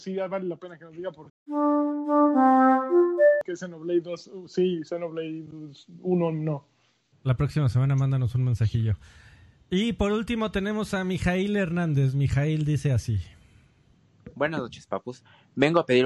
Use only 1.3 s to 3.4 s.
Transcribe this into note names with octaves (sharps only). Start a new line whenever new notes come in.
D4
D4
C4
F4
D5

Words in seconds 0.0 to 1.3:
sí ya vale la pena que nos diga por